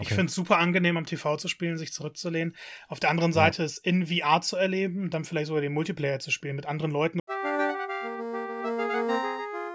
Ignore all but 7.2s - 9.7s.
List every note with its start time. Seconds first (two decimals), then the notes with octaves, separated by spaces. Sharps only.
7.29 G4 E5
7.44 D4 F5
7.58 G4 G5
7.69 F#5
7.73 G4
7.79 F#5
7.89 G4 F5
8.03 A#3
8.18 A#3
8.33 G4
8.48 A#3
8.63 A#3 E5
8.78 G#4 F5
8.89 F5
8.93 A#3 F#5
9.08 C4 A#5
9.23 G#4
9.38 G#4
9.53 F4